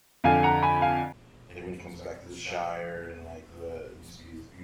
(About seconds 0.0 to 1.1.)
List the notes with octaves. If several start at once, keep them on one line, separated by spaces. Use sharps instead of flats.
F2 D3 F5 G#5
F#5 A#5
G#5 B5
F5 G#5